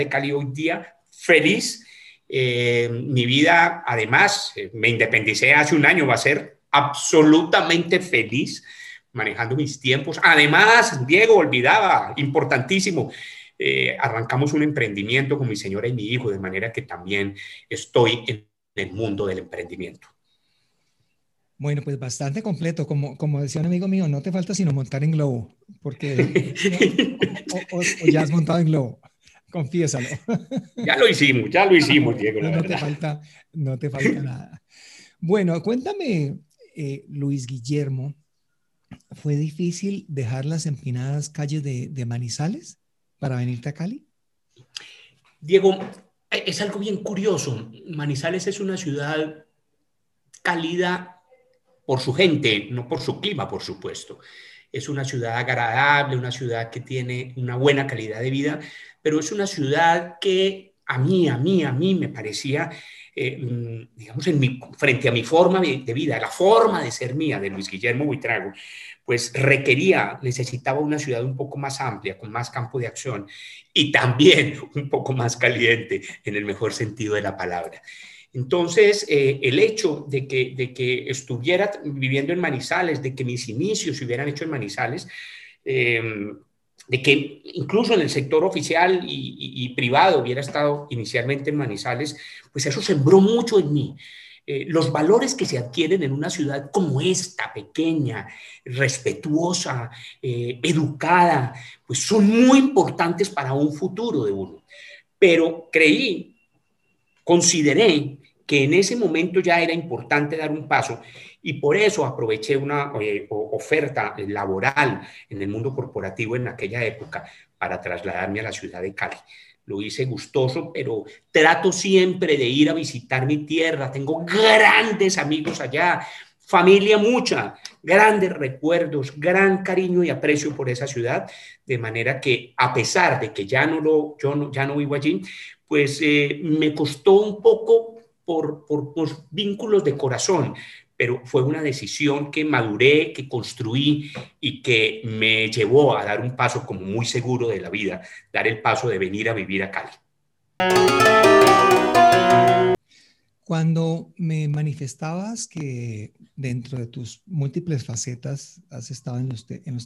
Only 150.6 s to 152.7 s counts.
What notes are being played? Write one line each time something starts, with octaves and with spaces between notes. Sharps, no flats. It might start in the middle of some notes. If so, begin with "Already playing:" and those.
Already playing: F#3
A3
G#4
C#4
A4
A3
D#4 G4
F#3
G4
B3
F#4
D#4
B3 F4
F#3
B2
F#3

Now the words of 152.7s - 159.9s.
Cuando me manifestabas que dentro de tus múltiples facetas has estado en los, en los